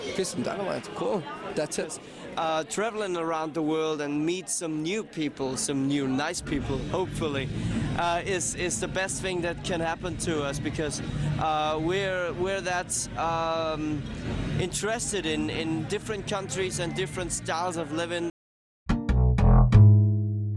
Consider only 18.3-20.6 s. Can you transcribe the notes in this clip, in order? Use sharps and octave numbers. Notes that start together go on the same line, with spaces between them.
A#3 D4
B1
E1
G#2 E4